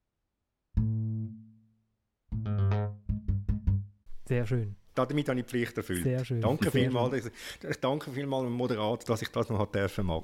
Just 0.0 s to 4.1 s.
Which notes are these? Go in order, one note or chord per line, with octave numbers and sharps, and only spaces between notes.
A2
A2
G#2
G2
G#2
G#2
G2
G#2
G2